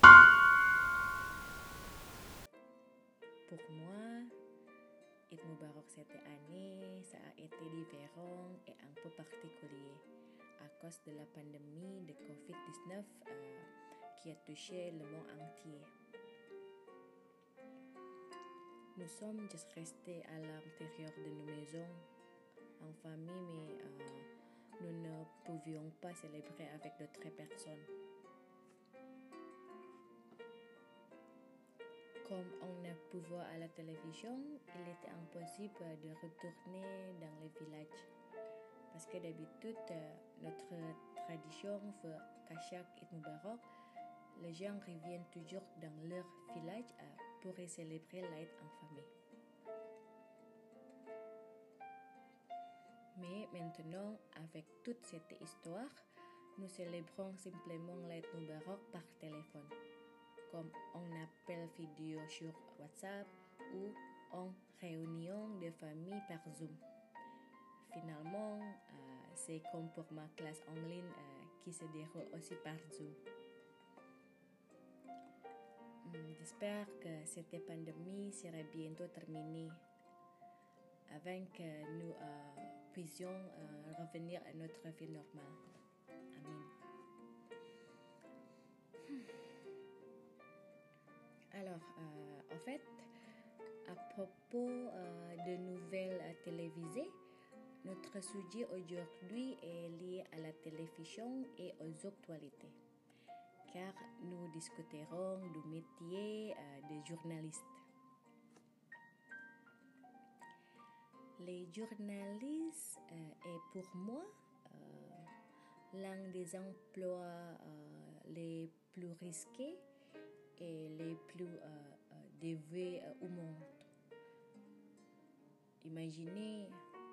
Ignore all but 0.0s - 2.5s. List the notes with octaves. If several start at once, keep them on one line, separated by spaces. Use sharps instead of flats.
C6 C#6 F6 F#6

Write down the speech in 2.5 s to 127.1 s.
Pour moi, Eid Mubarak cette année, ça a été différent et un peu particulier à cause de la pandémie de COVID-19 euh, qui a touché le monde entier. Nous sommes juste restés à l'intérieur de nos maisons en famille, mais euh, nous ne pouvions pas célébrer avec d'autres personnes. Comme on ne pouvait voir à la télévision, il était impossible de retourner dans les villages. Parce que d'habitude, euh, notre tradition fait qu'à chaque Mubarak, les gens reviennent toujours dans leur village euh, pour célébrer l'Aïd en famille. Mais maintenant, avec toute cette histoire, nous célébrons simplement l'Aïd Mubarak par téléphone, comme on appelle vidéo sur WhatsApp ou en réunion de famille par Zoom. Finalement, euh, c'est comme pour ma classe en ligne euh, qui se déroule aussi par Zoom. Hmm, J'espère que cette pandémie sera bientôt terminée avant que nous euh, puissions euh, revenir à notre vie normale. Fait, à propos euh, de nouvelles euh, télévisées, notre sujet aujourd'hui est lié à la télévision et aux actualités, car nous discuterons du métier euh, de journaliste. Les journalistes euh, pour moi euh, l'un des emplois euh, les plus risqués et les plus euh, euh, dévoués euh, au monde. Imaginez